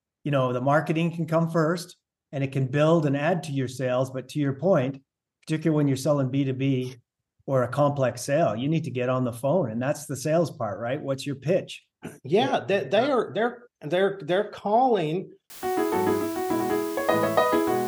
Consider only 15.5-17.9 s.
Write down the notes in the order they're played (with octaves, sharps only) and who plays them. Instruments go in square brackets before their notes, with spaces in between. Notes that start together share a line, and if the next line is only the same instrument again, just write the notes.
[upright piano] F#4
E4 G#4
G#2 F#3 F#4 A4
E4 G#4
E4
F#4
B2 G#3 E4
F#4
E4 G#4
C#5
A2 E3 G#3 B4 D#5
C#5 E5
B4 D#5
E4 G#4
B2 G#3 F#4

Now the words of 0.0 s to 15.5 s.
You know, the marketing can come first and it can build and add to your sales. But to your point, particularly when you're selling B2B or a complex sale, you need to get on the phone. And that's the sales part, right? What's your pitch? Yeah, they, they are they're they're they're calling